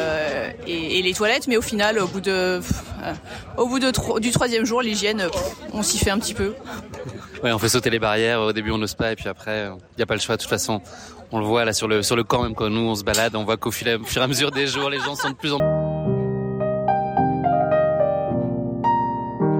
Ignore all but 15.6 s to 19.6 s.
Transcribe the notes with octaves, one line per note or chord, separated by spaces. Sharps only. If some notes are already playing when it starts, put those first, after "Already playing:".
Already playing: D#2 D#3 G3 D#5
C2 C3 G3
D#5
G5
F2 C3 D#3 G3 G5
F5
D#5
F5
D#5
D5
C2 A#2 F3
A#5
D#3 G3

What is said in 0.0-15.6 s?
et, et les toilettes, mais au final au bout de pff, au bout de du troisième jour l'hygiène, on s'y fait un petit peu. Ouais, on fait sauter les barrières. Au début, on n'ose pas, et puis après, il y a pas le choix. De toute façon, on le voit là sur le sur le camp même quand nous on se balade, on voit qu'au fur et à mesure des jours, les gens sont de plus en